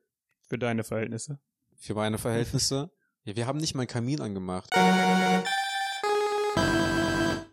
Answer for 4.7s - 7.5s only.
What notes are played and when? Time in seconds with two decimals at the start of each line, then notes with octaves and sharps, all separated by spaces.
4.72 F#3 A#4 F#5
5.45 G5 A6
6.03 G#4
6.56 G1 E4 G6